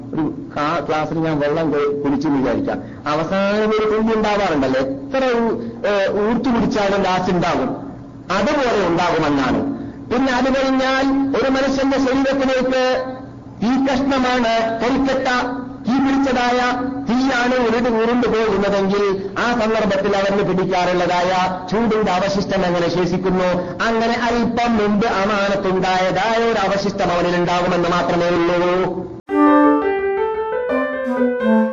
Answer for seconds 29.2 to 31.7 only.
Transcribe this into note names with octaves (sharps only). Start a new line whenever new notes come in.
D4 G4
C5
A4
G4
G4
A4
A4
B4
C4 D5
C5
B3
B4
A3 C5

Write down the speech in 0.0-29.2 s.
ഒരു ക്ലാസ്സിൽ ഞാൻ വെള്ളം കുടിച്ചു വിചാരിക്കാം. അവസാനം ഒരു തുള്ളി ഉണ്ടാവാറുണ്ടല്ലോ? എത്ര ഊർത്തു കുടിച്ചാലും ലാസ്റ്റ് ഉണ്ടാകും. അതുപോലെ ഉണ്ടാകുമെന്നാണ്. പിന്നെ അത് കഴിഞ്ഞാൽ ഒരു മനുഷ്യന്റെ ശരീരത്തിലേക്ക് ഈ കഷ്ണമാണ് കരിക്കട്ട തീ പിടിച്ചതായ തീയാണ് ഉരുട് ഉരുണ്ടു പോകുന്നതെങ്കിൽ ആ സന്ദർഭത്തിൽ അവന് പിടിക്കാറുള്ളതായ ചൂടിന്റെ അവശിഷ്ടം എങ്ങനെ ശേഷിക്കുന്നു അങ്ങനെ അല്പം മുമ്പ് അമാനത്തുണ്ടായതായ ഒരു അവശിഷ്ടം അവനിൽ ഉണ്ടാകുമെന്ന് മാത്രമേ ഉള്ളൂ.